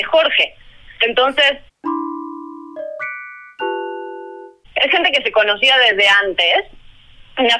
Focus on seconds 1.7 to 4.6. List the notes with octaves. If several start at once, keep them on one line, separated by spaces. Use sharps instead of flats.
D4 E4 B5 C6 D6
D5 D#5
D6 F#6 B6 C#7 D7
F4 G4 B4 A5 F#6 F7